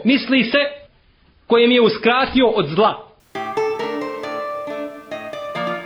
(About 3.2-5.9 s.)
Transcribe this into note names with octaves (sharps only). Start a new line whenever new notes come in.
A2 G4
A4
A3 D4 A#4
C5
A2 D5
A3 D4
A2 D#5
D5
F3 A#3 D5
F4